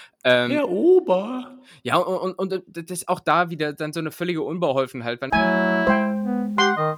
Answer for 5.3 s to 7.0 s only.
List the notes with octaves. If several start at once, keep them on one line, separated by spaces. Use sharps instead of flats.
F3 F#3 A3 E4 G#5
G#3 C5 G5
B3
G4 F#5 C6
D#3 D#5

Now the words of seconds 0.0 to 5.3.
Ähm, Ober! ja, und, und, und das ist auch da wieder dann so eine völlige Unbeholfenheit, weil